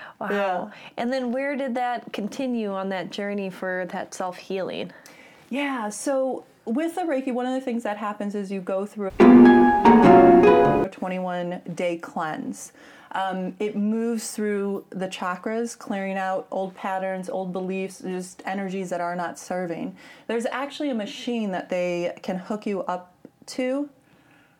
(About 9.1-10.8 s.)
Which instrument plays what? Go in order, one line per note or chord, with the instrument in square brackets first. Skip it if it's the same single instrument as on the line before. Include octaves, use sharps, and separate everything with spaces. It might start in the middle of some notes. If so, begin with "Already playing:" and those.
[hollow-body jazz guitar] G#3 A#3 B3 F4 G4
G#5
E2 A3 A#3 G#4 F#5 A#5
B1 F#3 C#4 F4 F#4 F5
G#4 B4
D2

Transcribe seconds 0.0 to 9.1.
Wow. Yeah. And then where did that continue on that journey for that self healing? Yeah, so with the Reiki, one of the things that happens is you go through